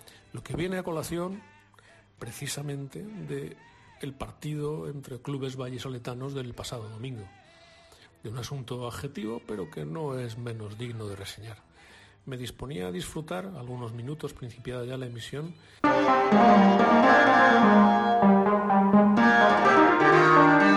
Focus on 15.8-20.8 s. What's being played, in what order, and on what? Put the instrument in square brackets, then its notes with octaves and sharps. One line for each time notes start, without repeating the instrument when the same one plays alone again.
[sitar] C3 [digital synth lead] D4
[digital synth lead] C4
[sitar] A#2 [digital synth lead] G#3
[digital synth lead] A#3
G#3
G3
[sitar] G#2 [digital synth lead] A#3
[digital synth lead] A#3
[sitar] A#2 [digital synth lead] C4
[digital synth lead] D4
[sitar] A#2 [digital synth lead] C4
[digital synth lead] C4
A#3
G#3
G3
G#3
G3
G#3
[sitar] A#2 [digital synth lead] A#3
[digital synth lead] G#3
[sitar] G#2
A#2
[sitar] C3 [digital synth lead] G4
[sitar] A#2 [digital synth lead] D#4
[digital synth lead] F4
[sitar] D3 [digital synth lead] G4
[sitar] D#3 [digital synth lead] F4
[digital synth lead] D4
[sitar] G3